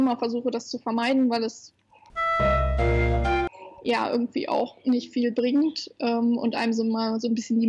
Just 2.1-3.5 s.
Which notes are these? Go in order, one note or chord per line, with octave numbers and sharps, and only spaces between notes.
E5
C2 D#5
A#2 F5
F4 G5